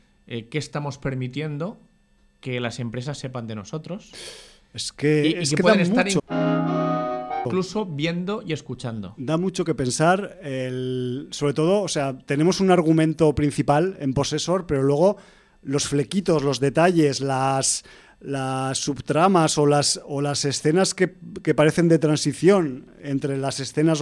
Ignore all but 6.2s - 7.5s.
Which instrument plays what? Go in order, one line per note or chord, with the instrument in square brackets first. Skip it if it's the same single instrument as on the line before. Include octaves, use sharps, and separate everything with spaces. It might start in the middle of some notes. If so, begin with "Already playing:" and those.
[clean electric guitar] E3 C4 D4 [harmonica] D#4 G#4 F5
[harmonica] F#4 D#5
[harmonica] A#4 G5 [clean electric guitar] F#5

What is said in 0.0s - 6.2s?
eh, qué estamos permitiendo que las empresas sepan de nosotros Es que, y, que que pueden estar mucho.